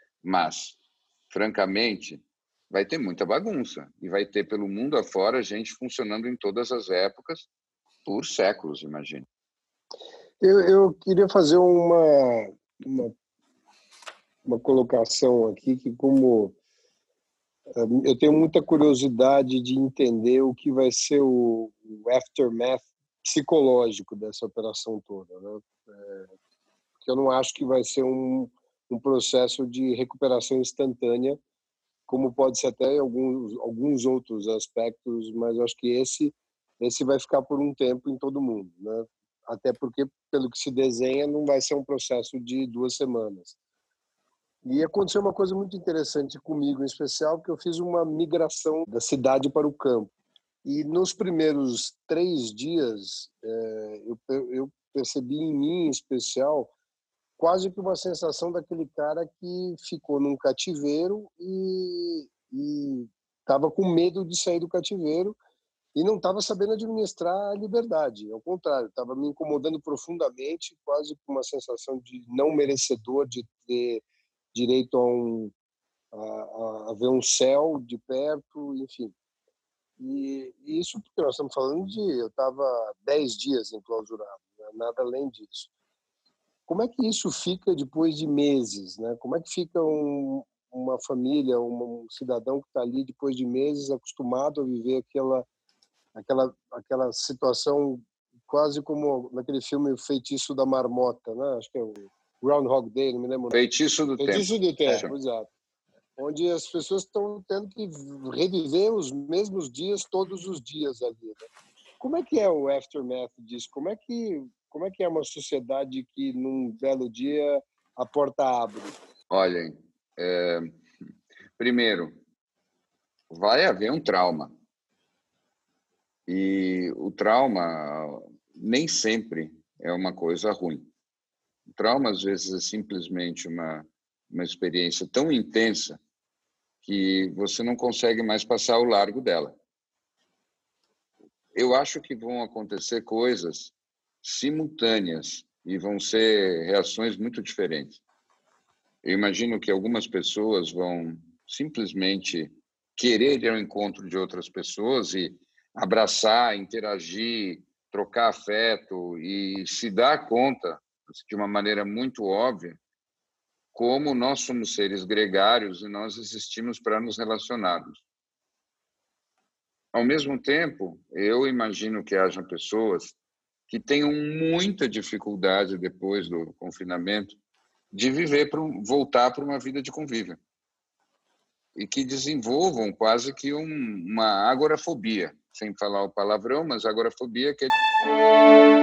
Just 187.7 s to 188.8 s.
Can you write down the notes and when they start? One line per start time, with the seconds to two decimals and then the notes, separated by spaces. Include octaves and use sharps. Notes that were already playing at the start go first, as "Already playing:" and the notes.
Already playing: A5
188.05 A3 D4 A4